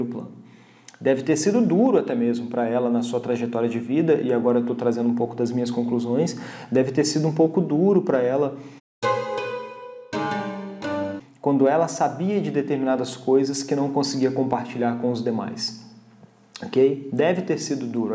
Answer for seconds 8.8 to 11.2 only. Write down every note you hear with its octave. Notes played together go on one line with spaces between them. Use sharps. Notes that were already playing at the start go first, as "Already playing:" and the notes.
G#4 B4 C5
B4
D3 G#3 D#4
G3
G2 D4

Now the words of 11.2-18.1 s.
quando ela sabia de determinadas coisas que não conseguia compartilhar com os demais. Ok? Deve ter sido duro.